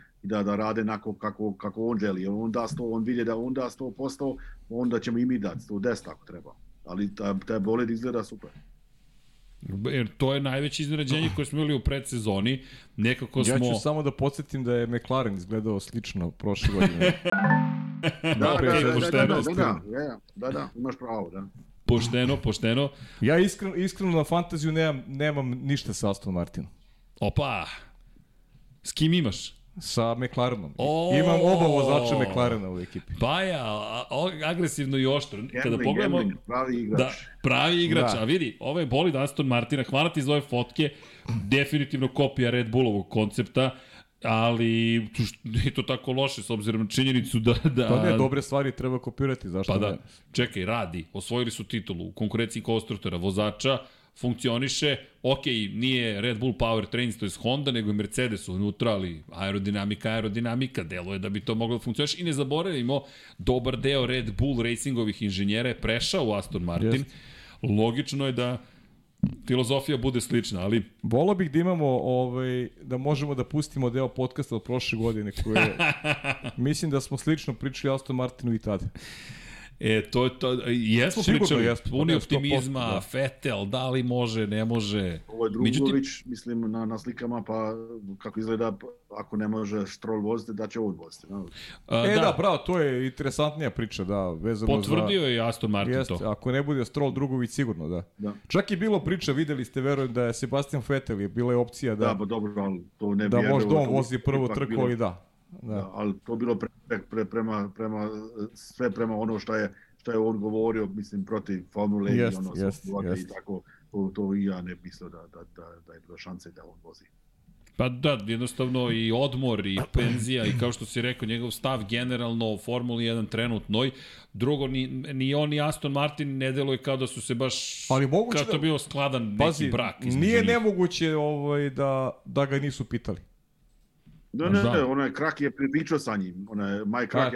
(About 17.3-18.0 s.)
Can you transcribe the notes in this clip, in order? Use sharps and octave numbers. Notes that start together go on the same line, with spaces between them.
G3
G#3
D#3
B3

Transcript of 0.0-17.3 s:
i da, da rade nako kako, kako on želi. On da 100, on vidje da on da 100%, onda ćemo i mi dati 110 ako treba. Ali taj, taj bolid izgleda super. Jer to je najveće iznenađenje koje smo imali u predsezoni. Nekako Ja smo... ću samo da podsjetim da je McLaren izgledao slično prošle godine.